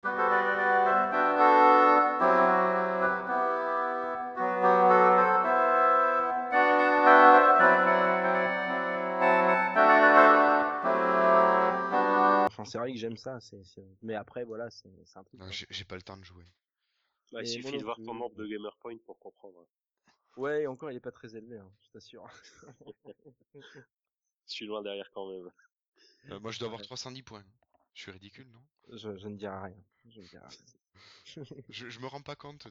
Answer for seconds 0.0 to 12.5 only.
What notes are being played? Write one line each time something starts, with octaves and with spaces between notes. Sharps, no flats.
G3 B3 F#4 G4 B4
A4 C5
B4 D5
B4 D5
B4 D5
C5 E5
B3 D4 F#4 E5 G5
F#4 A4
F#3 C4 E4 G4
F#4
G4
G4 B4
B3 E4 G4
F#3 B3 F#4
G4
F#4 A4
A4 C5
B3 E4 C5 E5
B3 D4 F#4 D5 F#5
F#5 A5
E5 G5
C5 E5
E5
F#3 C4 E4 B4 D5
E5
D5 F#5
F#5
G5
D5 F#5
F#3 C4 E4
F#5 A5
F#5 A5
A3 D4 F#4 E5 G5
D5 F#5
B4 D5
A4 C5
G4 B4
F#3 A3 C4 E4 G4
G3 B3 D4 F#4